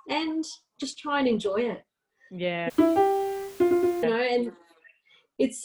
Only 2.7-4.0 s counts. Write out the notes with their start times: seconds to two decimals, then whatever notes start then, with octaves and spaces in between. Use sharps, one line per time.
2.78 E4
2.96 G4
3.60 F4
3.71 F4
3.83 F4